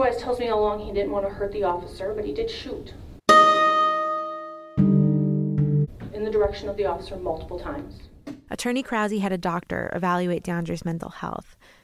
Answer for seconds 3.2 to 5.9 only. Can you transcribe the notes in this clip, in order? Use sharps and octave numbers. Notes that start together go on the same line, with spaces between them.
E4 D#5
D3 G3 D#4
D3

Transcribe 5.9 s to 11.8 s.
in the direction of the officer multiple times. Attorney Krause had a doctor evaluate DeAndre's mental health.